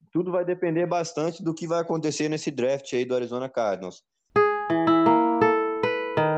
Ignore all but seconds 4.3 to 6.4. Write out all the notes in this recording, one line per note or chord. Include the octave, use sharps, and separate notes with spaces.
G#4
E3
E4
A#3
A4
B4
D#3